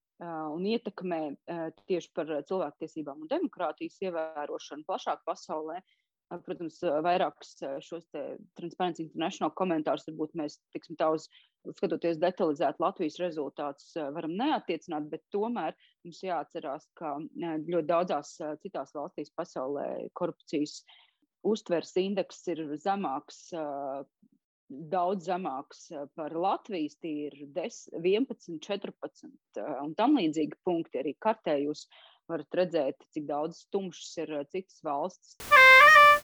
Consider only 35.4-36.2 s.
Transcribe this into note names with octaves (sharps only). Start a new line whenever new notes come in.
D5
C5
D5
D#5
D5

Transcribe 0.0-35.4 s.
un ietekmē tieši par cilvēktiesībām un demokrātijas ievērošanu plašāk pasaulē. Protams, vairākus šos Transparency International komentārus varbūt mēs, tiksim, tā uz skatoties detalizēt Latvijas rezultātus, varam neatiecināt, bet tomēr mums jāatcerās, ka ļoti daudzās citās valstīs pasaulē korupcijas uh, uztveres indeks ir zemāks, daudz zemāks par Latvijas, tie ir 10, 11, 14 un tam līdzīgi punkti arī kartē jūs varat redzēt, cik daudz tumšas ir citas valstis.